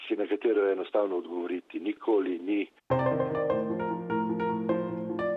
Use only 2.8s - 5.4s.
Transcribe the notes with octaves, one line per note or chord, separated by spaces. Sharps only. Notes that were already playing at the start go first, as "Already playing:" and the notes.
C3 C5
D5
C5
D#3
C5
D#3 D5
A2 C5
F3
A#4
F3
A2 A#4
F3
A#4
A2
F3 C5
A2
F3
D5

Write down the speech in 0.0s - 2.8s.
na katero je enostavno odgovoriti. Nikoli ni